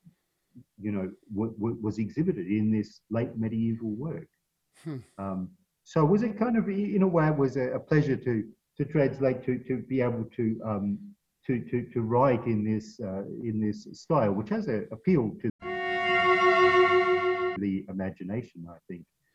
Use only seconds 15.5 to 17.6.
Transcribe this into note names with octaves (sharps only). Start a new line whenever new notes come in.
F#4 F5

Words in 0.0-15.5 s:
you know, w- w- was exhibited in this late medieval work. Hmm. Um, so was it kind of, in a way, it was a, a, pleasure to to translate, to to be able to um, to, to to write in this uh, in this style, which has a appeal to